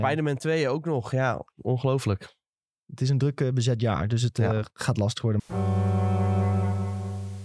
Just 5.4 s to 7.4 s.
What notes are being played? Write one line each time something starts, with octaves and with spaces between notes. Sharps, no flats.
G2 F#3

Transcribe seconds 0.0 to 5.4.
Spider-Man 2 ook nog. Ja, ongelooflijk. het is een druk eh, bezet jaar, dus het eh, gaat lastig worden.